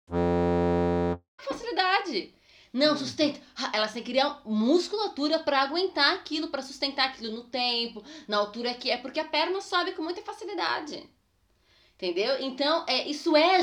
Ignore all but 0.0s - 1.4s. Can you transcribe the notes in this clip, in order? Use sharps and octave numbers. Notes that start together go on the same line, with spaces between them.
F2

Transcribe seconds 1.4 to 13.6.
com facilidade. Não, sustenta. Ah, Elas têm que criar musculatura pra aguentar aquilo, pra sustentar aquilo no tempo, na altura que é, porque a perna sobe com muita facilidade. Entendeu? Então, é, isso é